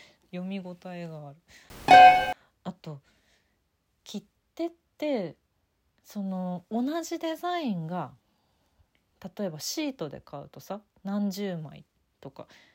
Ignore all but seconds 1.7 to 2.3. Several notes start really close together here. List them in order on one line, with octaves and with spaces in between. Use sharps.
G#5 F#5 C5